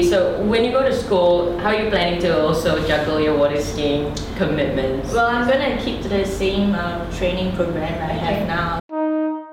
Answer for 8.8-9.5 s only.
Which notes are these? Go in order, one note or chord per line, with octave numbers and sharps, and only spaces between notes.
D#4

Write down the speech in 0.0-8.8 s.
So when you go to school, how are you planning to also juggle your water skiing commitments? Well, I'm gonna keep to the same um, training program I Okay. have now.